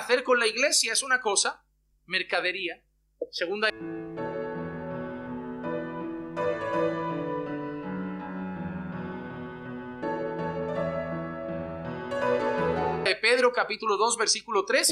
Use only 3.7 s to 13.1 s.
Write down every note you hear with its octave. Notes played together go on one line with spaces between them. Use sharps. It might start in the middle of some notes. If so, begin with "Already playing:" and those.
Already playing: A2
E3
B2 A4 C#5
E2
B2
B2
E3 B4 D5
E3
A2 B4 D5
C#5
E3 B4 D5
D3
D3
F#2
F#2
E2
B2
B2
B2
E3 A4 C#5
E2 A4 C#5
D5
E2 C#5 E5
E3
E2
B2
C#5
B2 B4 D5
A4 C#5
E2 G#4 B4
F#4 A4